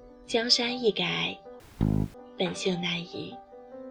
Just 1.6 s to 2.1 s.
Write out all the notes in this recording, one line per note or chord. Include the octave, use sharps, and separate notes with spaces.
G#1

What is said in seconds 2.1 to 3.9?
本性难移。”